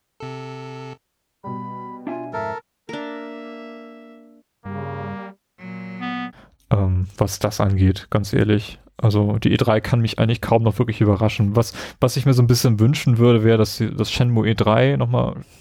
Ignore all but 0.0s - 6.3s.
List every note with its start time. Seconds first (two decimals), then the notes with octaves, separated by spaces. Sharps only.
0.20 C3 A4
1.44 B2 G3 B5
2.07 D4 F4 E5 G#5
2.33 F2 G#2 F3 A4 A#4 E5
2.89 A#3 D4 A#4 E5
4.65 G2 C#3 G3 A#3
5.58 A#2 F#3
6.00 B3